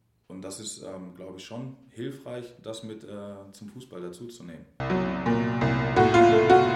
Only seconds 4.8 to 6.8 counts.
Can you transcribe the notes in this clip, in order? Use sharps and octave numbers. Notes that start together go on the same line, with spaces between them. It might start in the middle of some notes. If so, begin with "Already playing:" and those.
Already playing: C2
F#3
A#2
C2
A2 F#4
F4
A3
F#4